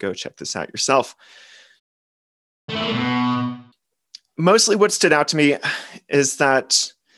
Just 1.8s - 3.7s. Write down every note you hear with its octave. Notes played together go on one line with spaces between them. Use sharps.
A3
E4
A#3
A3
B2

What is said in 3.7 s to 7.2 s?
Mostly, what stood out to me is that